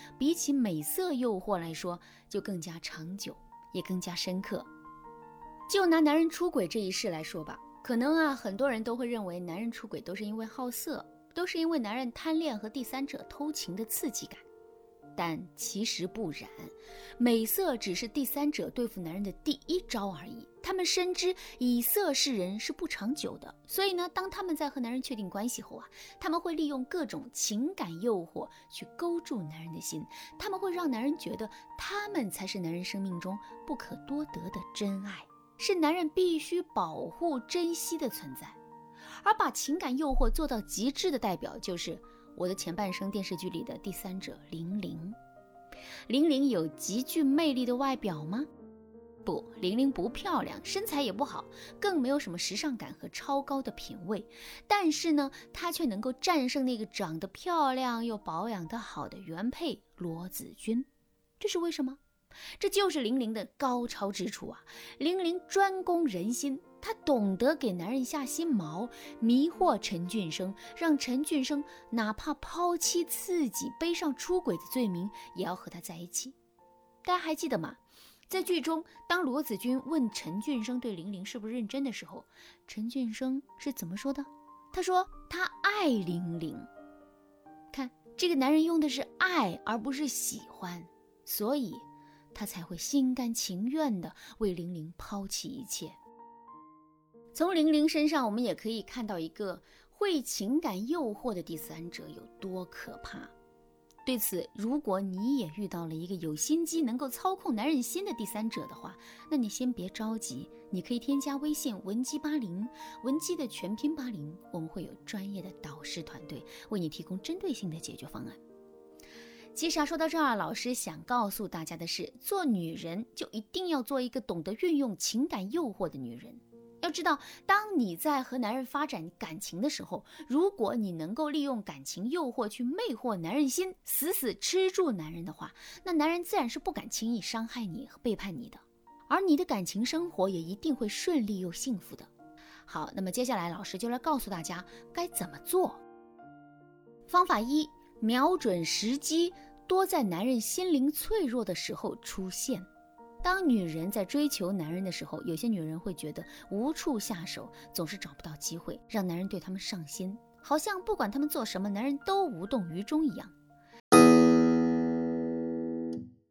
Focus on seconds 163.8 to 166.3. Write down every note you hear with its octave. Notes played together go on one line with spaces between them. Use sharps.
E2 D#6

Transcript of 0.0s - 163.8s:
比起美色诱惑来说，就更加长久，也更加深刻。就拿男人出轨这一事来说吧，可能啊，很多人都会认为男人出轨都是因为好色，都是因为男人贪恋和第三者偷情的刺激感。但其实不然，美色只是第三者对付男人的第一招而已。他们深知以色示人是不长久的，所以呢，当他们在和男人确定关系后啊，他们会利用各种情感诱惑去勾住男人的心，他们会让男人觉得他们才是男人生命中不可多得的真爱，是男人必须保护珍惜的存在。而把情感诱惑做到极致的代表就是。我的前半生电视剧里的第三者玲玲，玲玲有极具魅力的外表吗？不，玲玲不漂亮，身材也不好，更没有什么时尚感和超高的品味。但是呢，她却能够战胜那个长得漂亮又保养得好的原配罗子君，这是为什么？这就是玲玲的高超之处啊！玲玲专攻人心。她懂得给男人下心锚，迷惑陈俊生，让陈俊生哪怕抛妻刺己、背上出轨的罪名，也要和她在一起。大家还记得吗？在剧中，当罗子君问陈俊生对玲玲是不是认真的时候，陈俊生是怎么说的？他说他爱玲玲。看，这个男人用的是爱，而不是喜欢，所以他才会心甘情愿的为玲玲抛弃一切。从玲玲身上，我们也可以看到一个会情感诱惑的第三者有多可怕。对此，如果你也遇到了一个有心机、能够操控男人心的第三者的话，那你先别着急，你可以添加微信文姬八零，文姬的全拼八零，我们会有专业的导师团队为你提供针对性的解决方案。其实啊，说到这儿，老师想告诉大家的是，做女人就一定要做一个懂得运用情感诱惑的女人。要知道，当你在和男人发展感情的时候，如果你能够利用感情诱惑去魅惑男人心，死死吃住男人的话，那男人自然是不敢轻易伤害你和背叛你的，而你的感情生活也一定会顺利又幸福的。好，那么接下来老师就来告诉大家该怎么做。方法一：瞄准时机，多在男人心灵脆弱的时候出现。当女人在追求男人的时候，有些女人会觉得无处下手，总是找不到机会让男人对他们上心，好像不管他们做什么，男人都无动于衷一样。